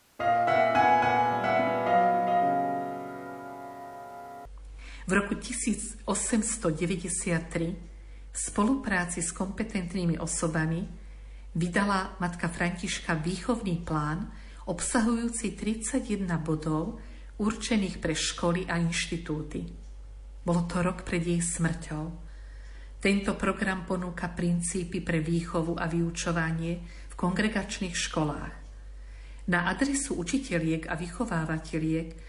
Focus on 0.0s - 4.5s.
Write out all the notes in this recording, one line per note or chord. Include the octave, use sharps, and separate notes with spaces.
A#2 D#5 F5
A#2 E5 F#5
B3 F#5 G#5
A#2 F#5 G#5
G3
E5 F#5
B3
F#3 D#5 F5
F#3
D#5 F5
C#3